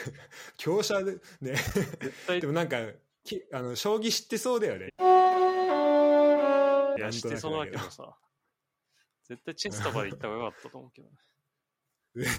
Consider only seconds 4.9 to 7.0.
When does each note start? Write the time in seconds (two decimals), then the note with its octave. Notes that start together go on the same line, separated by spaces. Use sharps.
5.01 F#4
5.36 F#4
5.70 D4
6.39 C#4